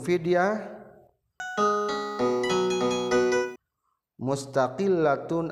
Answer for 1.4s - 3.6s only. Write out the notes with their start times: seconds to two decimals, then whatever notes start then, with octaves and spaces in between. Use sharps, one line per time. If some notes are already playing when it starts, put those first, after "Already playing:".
Already playing: F#5
1.58 G#3
1.89 C#4
2.19 B2
2.44 B5
2.50 F#3 G#5
2.70 G#5
2.81 B2
2.91 G#5
3.11 B2 B4
3.32 B4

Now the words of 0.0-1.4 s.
fidyah